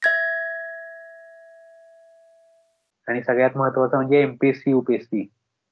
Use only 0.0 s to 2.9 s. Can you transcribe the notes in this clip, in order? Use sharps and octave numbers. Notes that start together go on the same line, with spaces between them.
E5 G#6 A#6